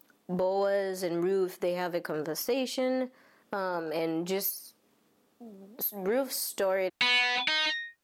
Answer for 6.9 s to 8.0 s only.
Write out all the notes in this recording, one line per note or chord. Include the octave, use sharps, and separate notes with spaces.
B3
D#4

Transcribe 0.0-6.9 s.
Boaz and Ruth they have a conversation, um, and just Ruth's story